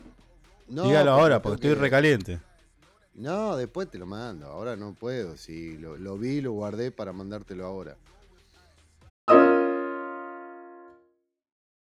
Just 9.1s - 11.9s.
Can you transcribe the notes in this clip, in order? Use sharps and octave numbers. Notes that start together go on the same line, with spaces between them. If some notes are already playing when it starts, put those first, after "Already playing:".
C#4 F4 A#4 D#5 D#6 E6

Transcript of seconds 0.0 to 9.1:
No, dígalo porque ahora, porque estoy que- recaliente. No, después te lo mando. Ahora no puedo. Si lo, lo vi, lo guardé para mandártelo ahora.